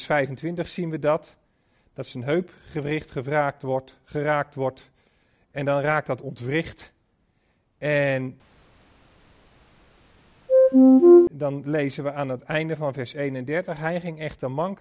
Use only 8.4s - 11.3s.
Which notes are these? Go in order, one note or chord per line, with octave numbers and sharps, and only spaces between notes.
C5
C4
F4